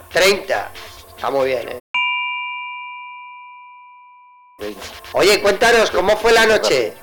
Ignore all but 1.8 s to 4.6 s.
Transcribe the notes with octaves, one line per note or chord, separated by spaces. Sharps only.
B5 D7 D#7 F7